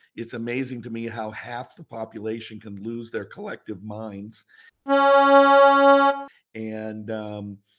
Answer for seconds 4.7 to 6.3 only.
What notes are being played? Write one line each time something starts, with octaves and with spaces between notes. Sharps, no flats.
C#4